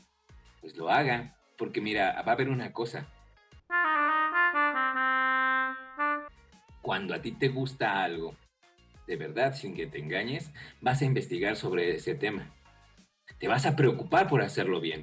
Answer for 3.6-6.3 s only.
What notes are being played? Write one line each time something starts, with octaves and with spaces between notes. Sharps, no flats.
F4
D#4
D4
D#4
F4
D4
C4
C4
D4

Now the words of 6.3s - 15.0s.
Cuando a ti te gusta algo, de verdad, sin que te engañes, vas a investigar sobre ese tema. Te vas a preocupar por hacerlo bien.